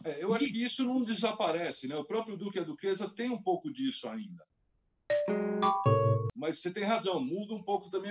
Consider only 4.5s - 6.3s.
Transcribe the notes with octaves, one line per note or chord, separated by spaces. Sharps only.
D5
F#3 G#3
G5 B5 C#6 D6
A2 C3 A4 A#4 C#5 C#6